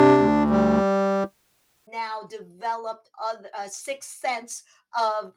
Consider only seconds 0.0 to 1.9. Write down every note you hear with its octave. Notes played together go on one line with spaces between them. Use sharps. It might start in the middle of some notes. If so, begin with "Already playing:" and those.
Already playing: C3 D4
D2
G3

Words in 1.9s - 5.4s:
now developed a, a sixth sense of